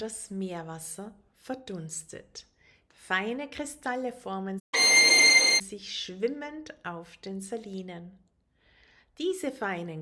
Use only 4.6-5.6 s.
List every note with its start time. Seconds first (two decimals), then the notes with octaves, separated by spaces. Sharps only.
4.76 C7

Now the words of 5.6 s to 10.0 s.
sich schwimmend auf den Salinen. Diese feinen